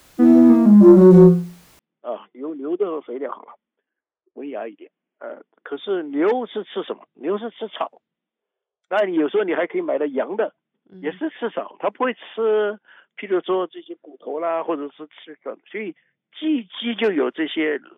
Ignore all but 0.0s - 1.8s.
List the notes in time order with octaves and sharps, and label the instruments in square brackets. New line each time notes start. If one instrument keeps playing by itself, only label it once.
[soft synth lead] B3 [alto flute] E4
[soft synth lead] B3
A#3
G#3
[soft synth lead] G3 [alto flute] F4
[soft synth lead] F#3 [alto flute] F#4
[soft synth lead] F3 [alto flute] F#4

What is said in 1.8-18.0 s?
啊，牛牛的肥料好了，文雅一点。呃，可是牛是吃什么？牛是吃草。那你有时候你还可以买到羊的，也是吃草，它不会吃，譬如说这些骨头啦，或者是吃什么。所以鸡鸡就有这些